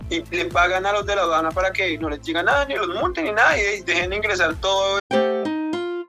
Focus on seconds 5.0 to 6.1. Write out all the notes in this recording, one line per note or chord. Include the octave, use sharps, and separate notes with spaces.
A3 G4 C5 F#5 G5
D#4
F4